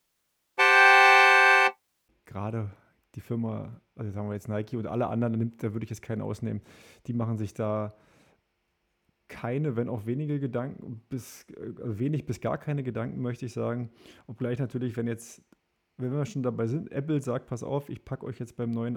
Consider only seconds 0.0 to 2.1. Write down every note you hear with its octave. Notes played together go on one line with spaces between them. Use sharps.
G4 C5 F#5 G5 A5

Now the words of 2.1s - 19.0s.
gerade die Firma, also sagen wir jetzt Nike und alle anderen, da würde ich jetzt keinen ausnehmen, die machen sich da keine, wenn auch wenige Gedanken, bis also wenig bis gar keine Gedanken, möchte ich sagen. Obgleich natürlich, wenn jetzt, wenn wir schon dabei sind, Apple sagt, pass auf, ich packe euch jetzt beim neuen